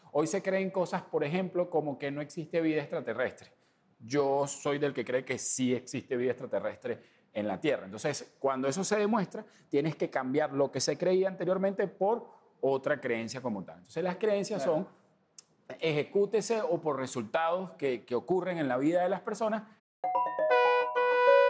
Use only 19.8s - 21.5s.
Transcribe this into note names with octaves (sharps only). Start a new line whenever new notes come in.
F#5
B5
E5
D#5
B4 F#5
G#5
B5
B4 C#6
B5
C#5